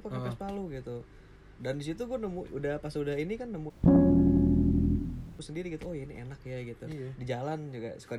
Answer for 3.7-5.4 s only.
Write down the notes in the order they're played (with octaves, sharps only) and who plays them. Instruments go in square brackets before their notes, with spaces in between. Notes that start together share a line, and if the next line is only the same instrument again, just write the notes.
[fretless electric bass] E1 F3 C#4